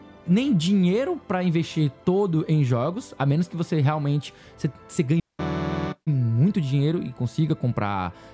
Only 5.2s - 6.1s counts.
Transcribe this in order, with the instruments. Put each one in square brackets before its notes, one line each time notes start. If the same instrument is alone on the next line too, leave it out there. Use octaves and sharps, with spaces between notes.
[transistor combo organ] E2 D3 F#3